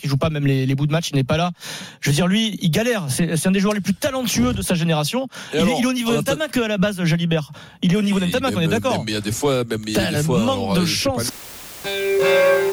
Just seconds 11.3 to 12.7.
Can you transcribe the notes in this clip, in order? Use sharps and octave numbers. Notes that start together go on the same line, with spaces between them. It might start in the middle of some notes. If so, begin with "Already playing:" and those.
G3
A#2 F3 G3 C#5